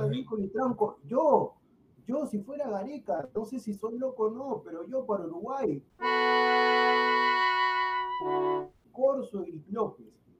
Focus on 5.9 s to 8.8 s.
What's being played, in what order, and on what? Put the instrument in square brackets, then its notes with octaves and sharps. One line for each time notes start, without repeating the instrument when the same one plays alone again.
[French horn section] B3 A4 [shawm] F#4 [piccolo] B5
[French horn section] D3 E4 F#4